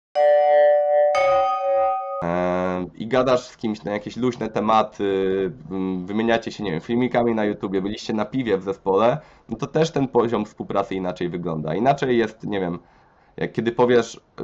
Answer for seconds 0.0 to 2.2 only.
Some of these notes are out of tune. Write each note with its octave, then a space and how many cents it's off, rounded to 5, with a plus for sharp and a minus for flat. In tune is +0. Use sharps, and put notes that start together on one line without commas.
D5 +0 F#5 +0
C#5 -5 G5 -35 D#6 +0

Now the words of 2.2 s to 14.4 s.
i gadasz z kimś na jakieś luźne tematy, wymieniacie się, nie wiem, filmikami na YouTubie, byliście na piwie w zespole, no to też ten poziom współpracy inaczej wygląda. Inaczej jest, nie wiem, jak kiedy powiesz